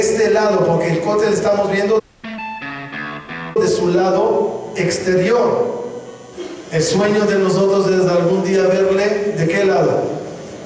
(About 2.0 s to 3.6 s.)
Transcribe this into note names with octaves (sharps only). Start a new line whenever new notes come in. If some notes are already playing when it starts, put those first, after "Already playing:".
A3
A5
C#3
D2
E2